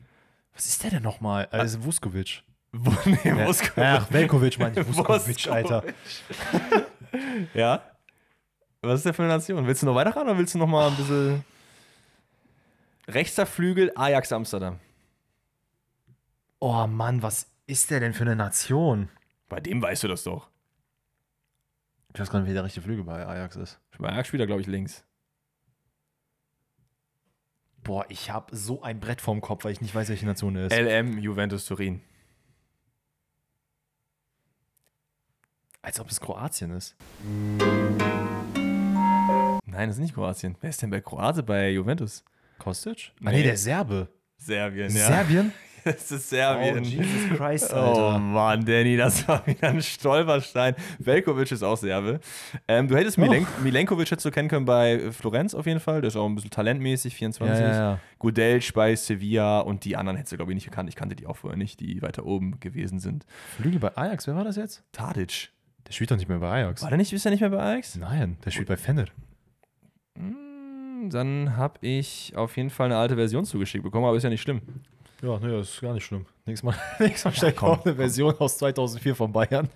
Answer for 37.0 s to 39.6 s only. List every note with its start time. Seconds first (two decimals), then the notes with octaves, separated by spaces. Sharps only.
37.23 G#2
37.59 G2 A#3 E4 G4 G#4 C5
37.99 F#3 G#3 A#4
38.55 G3 C#4
38.96 A#5
39.29 G4 C5 C#5